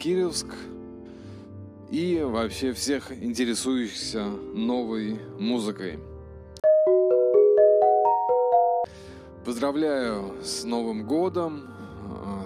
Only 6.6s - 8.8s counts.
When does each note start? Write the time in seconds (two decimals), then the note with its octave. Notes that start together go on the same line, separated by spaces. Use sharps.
6.64 D#5
6.87 F#4
7.11 B4
7.34 G#4
7.57 D#5
7.82 F#5
8.05 A#5
8.29 B4
8.52 F5